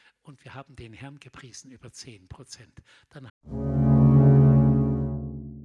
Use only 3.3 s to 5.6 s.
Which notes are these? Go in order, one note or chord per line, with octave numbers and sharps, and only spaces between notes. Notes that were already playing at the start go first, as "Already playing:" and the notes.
D2 C#3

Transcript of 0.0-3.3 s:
Und wir haben den Herrn gepriesen über 10 Prozent. Dann